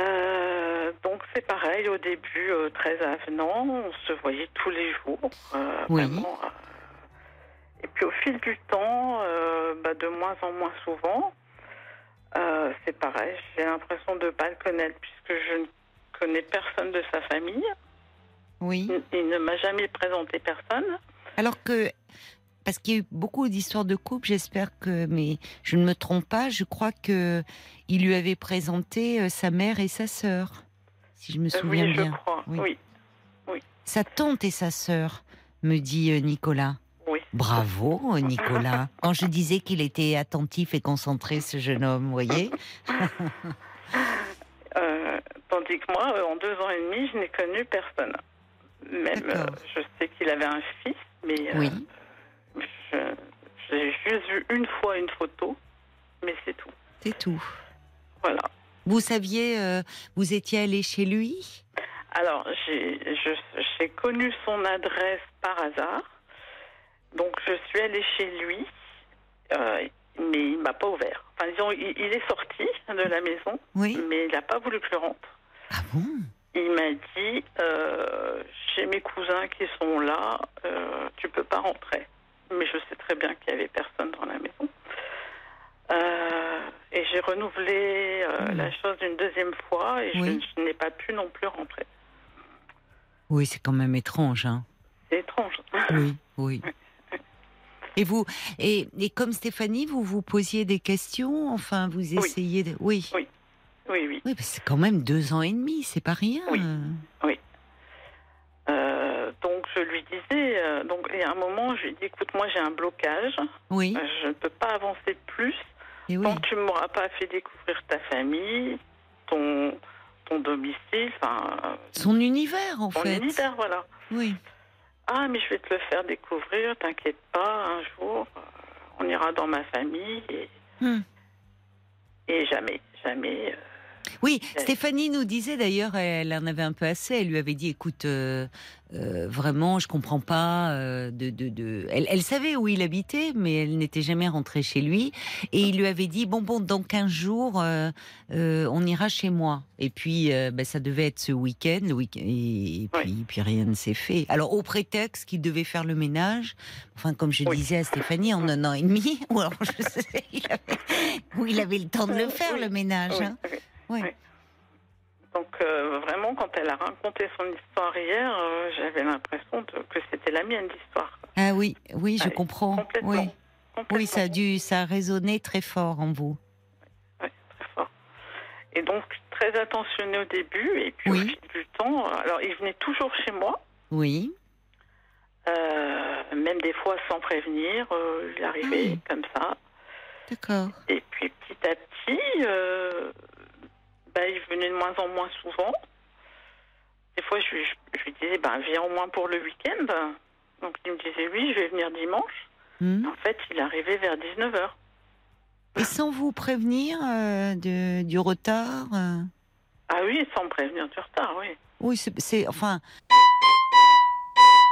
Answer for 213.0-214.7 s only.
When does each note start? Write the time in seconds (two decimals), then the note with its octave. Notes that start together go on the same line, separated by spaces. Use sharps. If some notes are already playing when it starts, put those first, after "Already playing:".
213.11 B5
213.42 C6
213.73 B5
214.37 B5